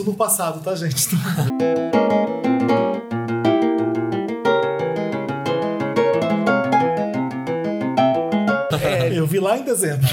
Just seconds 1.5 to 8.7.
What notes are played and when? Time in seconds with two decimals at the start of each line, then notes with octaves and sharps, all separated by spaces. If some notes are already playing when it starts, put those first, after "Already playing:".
Already playing: C4 E4
1.60 E3
1.76 E3
1.93 G#3 A#3 C#4
2.10 G#3
2.27 E3
2.44 A#2 C4
2.60 A#2
2.68 A#3 C#4
2.77 G3
2.94 A#3
3.11 A#2
3.28 A#2
3.45 G3 E4 G4
3.62 A#3
3.78 A#2
3.95 A#2
4.12 G3
4.28 A#3
4.45 C#3 G4 A#4
4.63 C#3
4.79 E3
4.96 G#3
5.12 C#3
5.28 C#3
5.46 E3 G#4 C5
5.62 G#3
5.80 C#3
5.96 C#3 A#4 C#5
6.13 E3
6.22 C5 E5
6.30 G#3
6.46 C3 C#5 F5
6.64 C3
6.72 F5 G#5
6.80 E3
6.97 G#3
7.14 C3
7.31 C3
7.47 E3
7.64 G#3
7.81 C3
7.97 C3 E5 G5
8.14 E3
8.32 G#3
8.47 C#3 C#5 F5